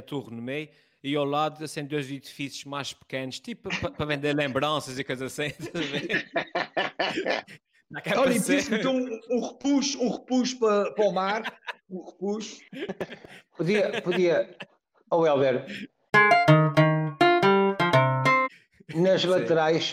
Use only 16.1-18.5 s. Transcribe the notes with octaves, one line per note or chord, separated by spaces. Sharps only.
G#3
F5
D#3
D#3
F4
G3
F3
C3
C4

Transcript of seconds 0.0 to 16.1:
torre no meio e ao lado assim dois edifícios mais pequenos, tipo para vender lembranças e coisas assim. Olha, disse então um, um repuxo, um repuxo para, para o mar, um repuxo. Podia, podia, oh Helder,